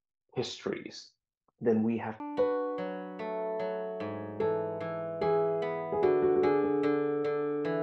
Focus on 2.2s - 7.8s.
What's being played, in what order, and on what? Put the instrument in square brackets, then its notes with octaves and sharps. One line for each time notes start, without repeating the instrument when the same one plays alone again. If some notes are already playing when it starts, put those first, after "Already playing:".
Already playing: [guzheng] D4
[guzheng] F#4 [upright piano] B4
[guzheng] F#3
A3
F#3
G#2
[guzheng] E3 [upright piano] A4
[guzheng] E3
[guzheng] E3 [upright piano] G#4
[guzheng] B3
[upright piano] G#4
[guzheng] D3 [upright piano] F#4
[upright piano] F#4
F#4
[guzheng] D3 [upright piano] G#4
[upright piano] G#4
[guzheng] D3
D3
E3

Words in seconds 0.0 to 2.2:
histories, then we have